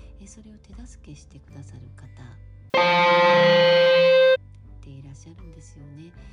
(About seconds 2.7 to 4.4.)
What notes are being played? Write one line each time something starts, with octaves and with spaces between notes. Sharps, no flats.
C5 A5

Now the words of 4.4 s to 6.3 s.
ていらっしゃるんですよね。